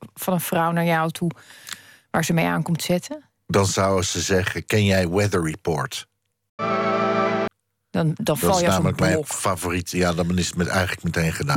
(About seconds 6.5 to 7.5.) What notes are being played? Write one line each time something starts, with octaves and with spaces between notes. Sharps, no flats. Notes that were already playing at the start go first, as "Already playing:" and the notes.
A2 E3 G3 D5
C#5
C#5
D5
D5
B4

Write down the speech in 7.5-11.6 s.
Dan, dan Dat val is je als een namelijk mijn favoriet. Ja, dan is het met eigenlijk meteen gedaan.